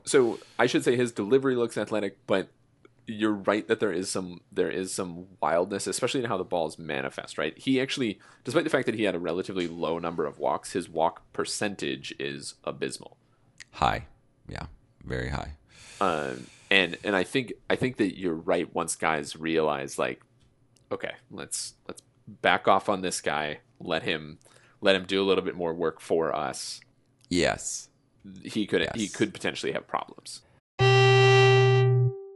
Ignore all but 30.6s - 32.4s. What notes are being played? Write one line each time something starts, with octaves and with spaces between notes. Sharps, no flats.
B2 G4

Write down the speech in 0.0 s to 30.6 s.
So I should say his delivery looks athletic, but you're right that there is some there is some wildness, especially in how the balls manifest. Right, he actually, despite the fact that he had a relatively low number of walks, his walk percentage is abysmal. high. Yeah, very high. Um, and and I think I think that you're right. Once guys realize like, okay, let's let's back off on this guy. Let him let him do a little bit more work for us. Yes. He could he could potentially have problems.